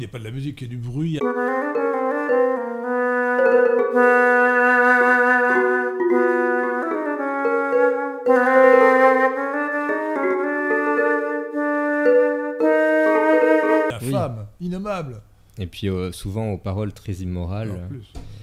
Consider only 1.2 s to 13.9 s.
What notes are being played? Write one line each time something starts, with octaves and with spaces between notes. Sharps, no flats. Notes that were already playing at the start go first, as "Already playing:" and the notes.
B3 G#4
B3
C4
D4
C#4 A#4
C4
D4
C4 B4
A#3
B3
C5
A#4
B4
A#4
G#4
B3
G4
G4
F#4
F4
B3 F#4
G4
E4
D#4 G#4
D4
C#4
A#4
B4
C4 B4
B3
C4
C5
B4
A#4
A4
C#4
D4
D4
D#4 G#4
C#4 G4
F#4
G4
C#4
D4
A4
A4
A#4
D4
B4
D#4 A#4
G#4
A4
B4
A#4
G#4
A4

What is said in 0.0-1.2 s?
n'est pas de la musique, qui est du bruit